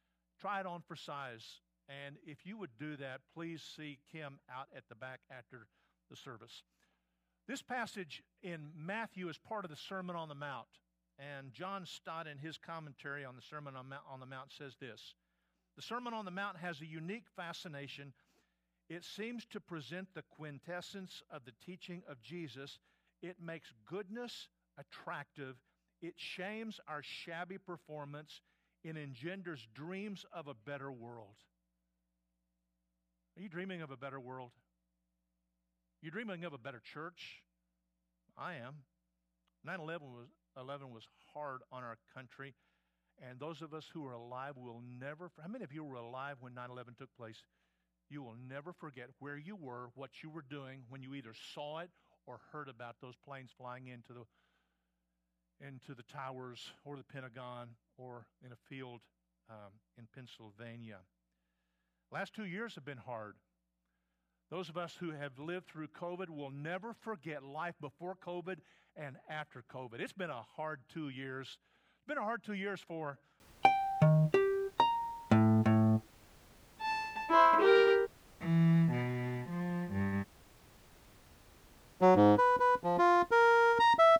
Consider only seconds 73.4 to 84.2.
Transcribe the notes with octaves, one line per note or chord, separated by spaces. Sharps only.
G5
D#3
G4
A#5
A2
A2
A5
E4 C5
G4 A#4
E3
B2
F3
G2
F#3
G#2
B4
B4
F3
F4
A#4
A#5
E5